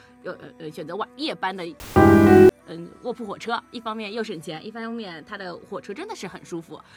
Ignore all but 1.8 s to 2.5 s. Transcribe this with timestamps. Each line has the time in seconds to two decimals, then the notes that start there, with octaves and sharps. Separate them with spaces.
1.96 G2 E3 G#3 G4
2.27 F#4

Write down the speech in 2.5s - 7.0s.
嗯卧铺火车，一方面又省钱，一方面它的火车真的是很舒服。